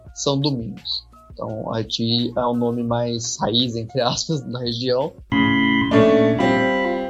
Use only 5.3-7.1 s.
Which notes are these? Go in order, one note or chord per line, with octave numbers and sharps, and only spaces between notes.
A2 C#3 B5 C6
A#2 A3 C#4 D4
G3 C4 F4 B5